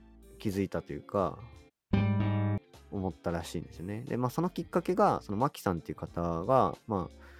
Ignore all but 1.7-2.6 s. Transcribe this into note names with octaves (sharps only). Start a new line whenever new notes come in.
G#2 G3
G#2